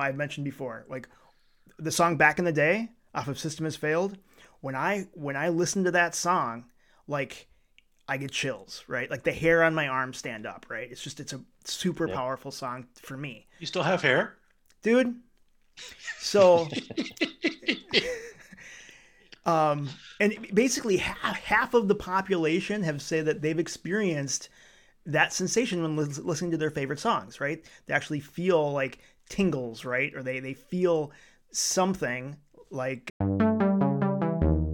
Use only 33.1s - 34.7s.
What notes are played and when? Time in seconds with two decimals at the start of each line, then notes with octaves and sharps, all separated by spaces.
33.20 G2
33.40 A3
33.60 G3
33.81 C#3
34.02 G3
34.21 E3
34.42 D#2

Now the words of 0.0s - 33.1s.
I've mentioned before, like the song "Back in the Day" off of System Has Failed. When I when I listen to that song, like I get chills, right? Like the hair on my arm stand up, right? It's just it's a super powerful song for me, You still have hair? dude. So, um, and basically half, half of the population have said that they've experienced that sensation when lis- listening to their favorite songs, right? They actually feel like tingles, right? Or they, they feel something like